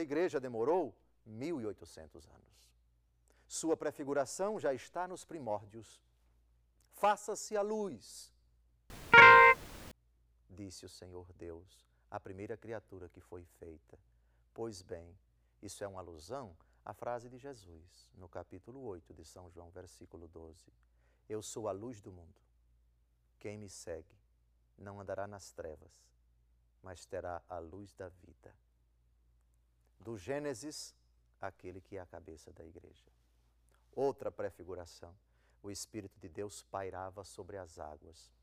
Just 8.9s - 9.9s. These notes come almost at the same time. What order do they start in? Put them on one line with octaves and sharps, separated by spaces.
A#4 C#5 C5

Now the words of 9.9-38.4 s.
disse o Senhor Deus, a primeira criatura que foi feita. Pois bem, isso é uma alusão à frase de Jesus, no capítulo 8 de São João, versículo 12. Eu sou a luz do mundo. Quem me segue não andará nas trevas, mas terá a luz da vida. Do Gênesis, aquele que é a cabeça da igreja. Outra prefiguração, o Espírito de Deus pairava sobre as águas,